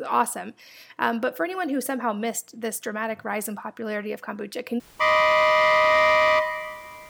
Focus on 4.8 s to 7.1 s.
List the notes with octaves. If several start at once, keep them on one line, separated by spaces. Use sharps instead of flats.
D#5 B5 C6 D6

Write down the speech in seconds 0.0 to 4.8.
awesome. Um, but for anyone who somehow missed this dramatic rise in popularity of kombucha, can